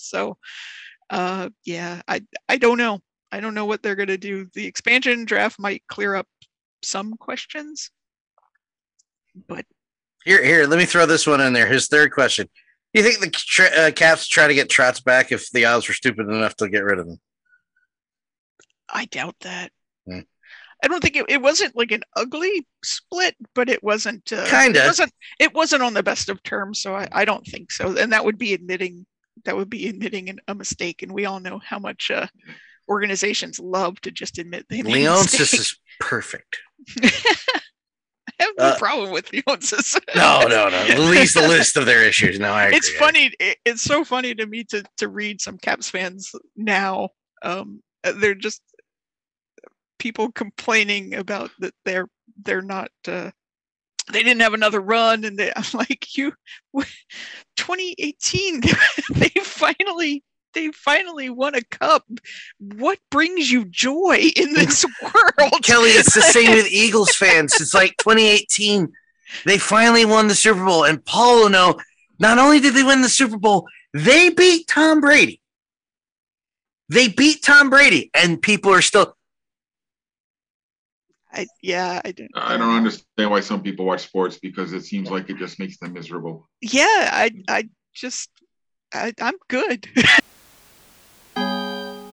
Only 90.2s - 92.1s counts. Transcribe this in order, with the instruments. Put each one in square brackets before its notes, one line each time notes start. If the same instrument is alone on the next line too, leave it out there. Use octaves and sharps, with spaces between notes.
[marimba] G3 B3 [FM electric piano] G#4 [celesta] C#5 B5 [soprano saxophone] G5